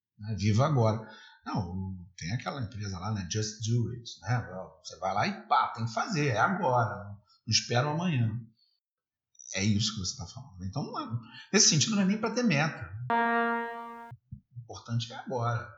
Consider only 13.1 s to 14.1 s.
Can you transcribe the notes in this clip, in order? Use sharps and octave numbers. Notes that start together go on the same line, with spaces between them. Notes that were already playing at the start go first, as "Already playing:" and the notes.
Already playing: A#3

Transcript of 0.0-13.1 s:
né? viva agora. Não, tem aquela empresa lá, né? Just do it, né? Você vai lá e pá, tem que fazer, é agora, não espera amanhã. É isso que você está falando. Então, é, nesse sentido, não é nem para ter meta.